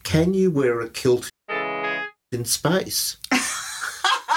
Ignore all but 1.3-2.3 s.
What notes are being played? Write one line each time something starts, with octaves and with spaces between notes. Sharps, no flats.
C#3 E3 G#3 A4
G#4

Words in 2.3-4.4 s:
in space?